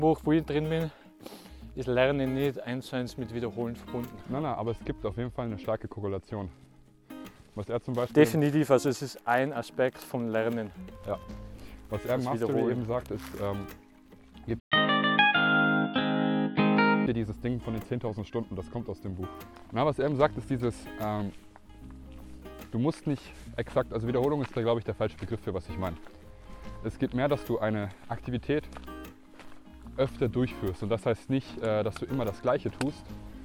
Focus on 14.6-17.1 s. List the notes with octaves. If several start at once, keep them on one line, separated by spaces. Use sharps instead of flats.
D#3 G#3 C4 D#5
D5
D5
G#5
D#3 G#3 C4 F5
D#3 G#3 C4
D#3 G#3 C4
A#4